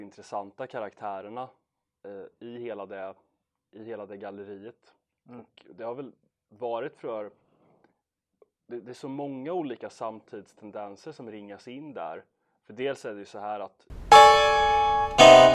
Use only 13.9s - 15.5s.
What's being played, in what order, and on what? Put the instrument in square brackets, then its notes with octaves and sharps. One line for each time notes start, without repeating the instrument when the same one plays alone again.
[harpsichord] A4 D5 [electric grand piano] G#5 C#6
[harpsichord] C3 B3 D#4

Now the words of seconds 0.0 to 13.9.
intressanta karaktärerna eh, i, hela det, i hela det galleriet. Mm. Och det har väl varit för det, det, är så många olika samtidstendenser som ringas in där. För dels är det ju så här att